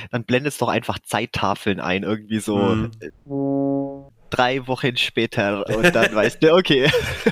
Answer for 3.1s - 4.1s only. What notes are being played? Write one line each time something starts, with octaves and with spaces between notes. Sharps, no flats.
C#3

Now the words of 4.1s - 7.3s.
drei Wochen später und dann weißt du, okay,